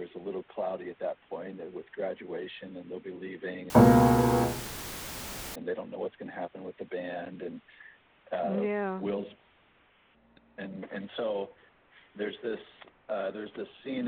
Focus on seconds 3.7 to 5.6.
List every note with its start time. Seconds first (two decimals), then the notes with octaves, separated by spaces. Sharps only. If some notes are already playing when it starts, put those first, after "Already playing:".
3.75 C#2 B2 A#3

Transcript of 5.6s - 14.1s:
and they don't know what's going to happen with the band, and uh, yeah. Will's, and and so there's this uh, there's this scene